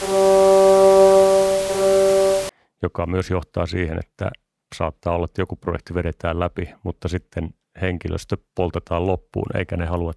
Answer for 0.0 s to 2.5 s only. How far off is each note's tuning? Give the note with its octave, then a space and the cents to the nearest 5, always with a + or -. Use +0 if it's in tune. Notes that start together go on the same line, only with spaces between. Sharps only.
G3 -25
G3 -20